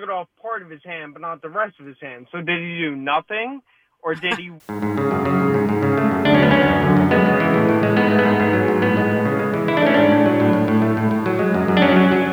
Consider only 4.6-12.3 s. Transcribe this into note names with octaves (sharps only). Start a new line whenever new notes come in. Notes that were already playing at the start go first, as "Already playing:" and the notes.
G#2
G#2
C#3
F#2
C#3
G#2
G#2
G#2
C#3
A3
F#2
D2 D4
C#4
D2 B3
D2 C#4
F#2
D3
F#2
G#3 B3
C#3
E3
A2
A2
G#3
G#2 B3
A3
B3
G#2
G#2
F#3
G#2
A2 B3
G#3
A2
C#3
G#3
E3
E3 E4
D4
A3 C#4
G#2 D4
A2
F#3
A2
A2
A2
A3
A2
A2
F#3
G#3
F#2
F#2
D4
F#3 C#4
F#3
F#3